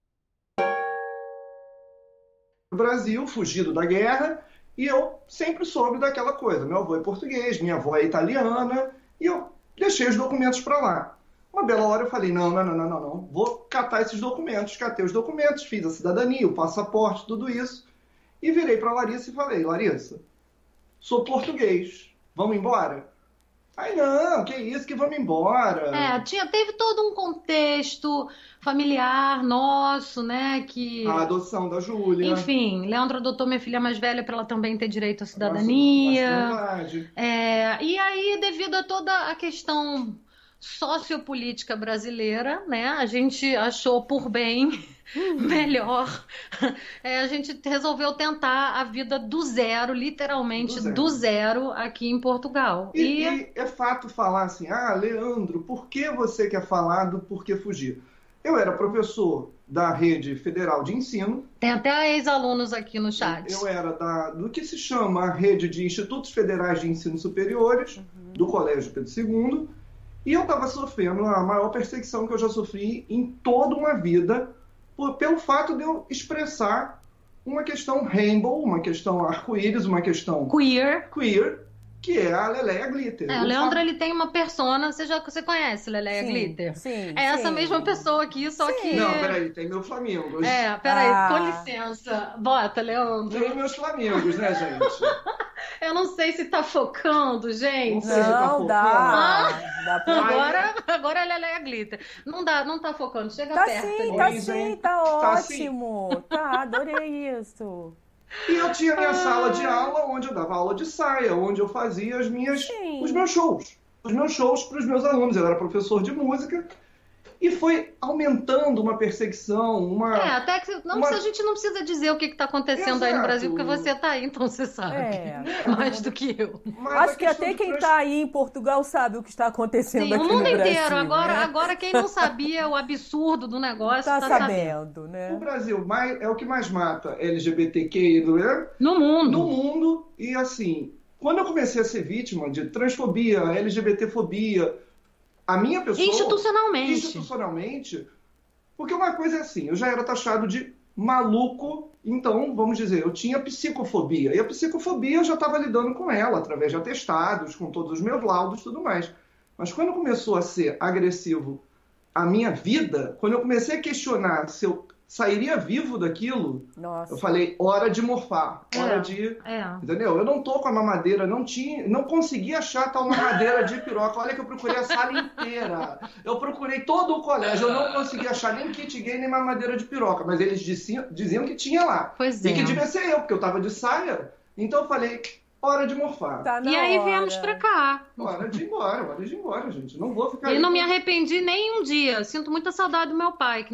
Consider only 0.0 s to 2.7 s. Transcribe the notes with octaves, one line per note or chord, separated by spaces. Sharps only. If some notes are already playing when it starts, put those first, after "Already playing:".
A#4 C#5 G5